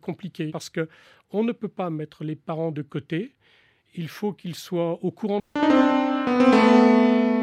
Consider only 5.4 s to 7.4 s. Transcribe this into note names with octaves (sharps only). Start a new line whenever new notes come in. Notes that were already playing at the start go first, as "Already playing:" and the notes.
D4
D#4
C4 D4
B3
C4
A3 B3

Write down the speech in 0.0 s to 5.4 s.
compliqué, parce que on ne peut pas mettre les parents de côté. Il faut qu'ils soient au courant